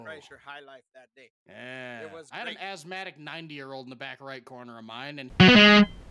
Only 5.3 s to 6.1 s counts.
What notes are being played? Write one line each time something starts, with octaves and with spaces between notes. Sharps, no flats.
F#3
B3
G#3